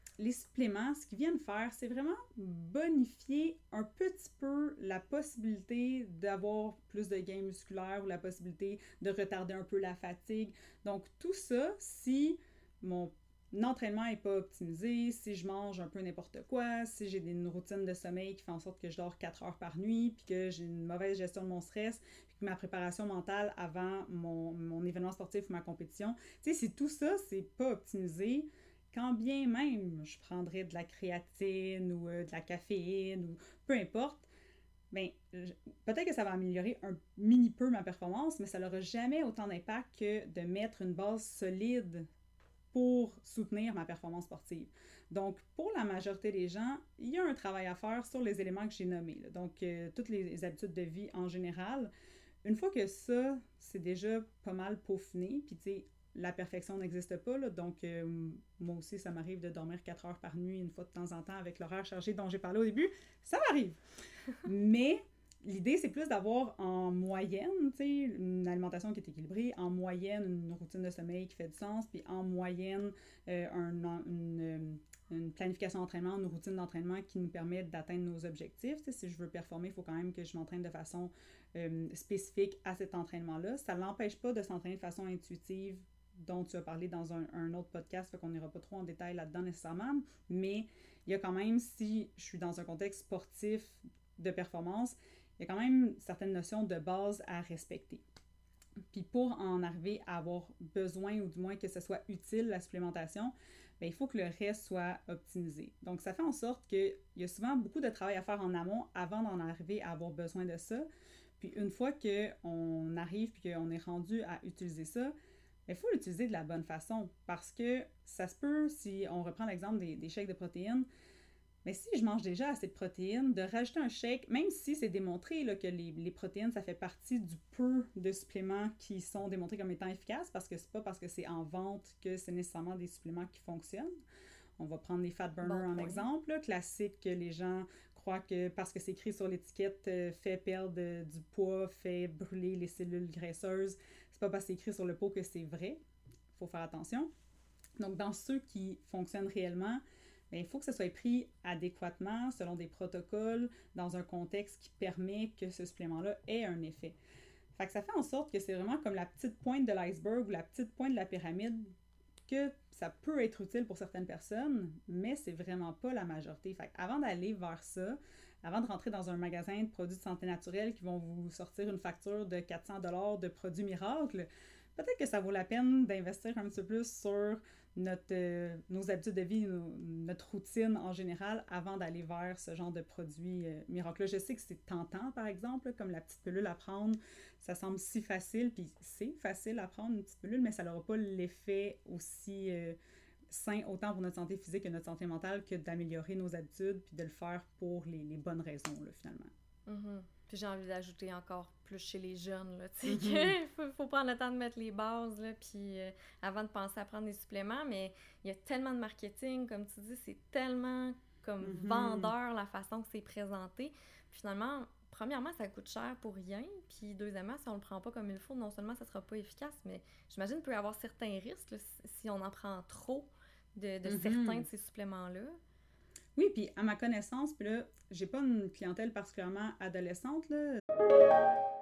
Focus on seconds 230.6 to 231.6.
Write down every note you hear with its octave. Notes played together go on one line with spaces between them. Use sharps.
D#5
G#4
C#5
D#5
G5